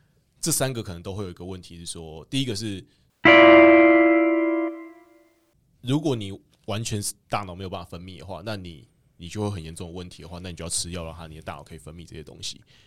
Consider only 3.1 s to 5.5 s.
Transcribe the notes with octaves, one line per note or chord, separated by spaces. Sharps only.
E4 F4 D5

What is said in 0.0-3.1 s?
这三个可能都会有一个问题是说，第一个是